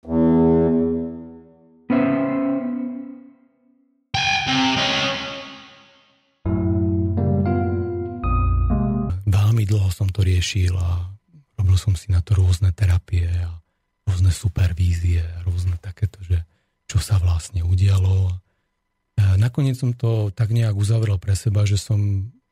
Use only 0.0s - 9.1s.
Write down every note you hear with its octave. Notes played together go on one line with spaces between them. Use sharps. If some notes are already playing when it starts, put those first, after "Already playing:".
E2
B3 C#4 C5 E5
G5 G#5
C3
C#4 D#5
F#2 A2 F#3 E4
C#3 G3 A#3
B3 F4 F5
A#1 F2 D#6
C3 G#3 A#3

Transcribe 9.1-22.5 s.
veľmi dlho som to riešil a robil som si na to rôzne terapie a rôzne supervízie, rôzne takéto, že čo sa vlastne udialo. A nakoniec som to tak nejak uzavrel pre seba, že som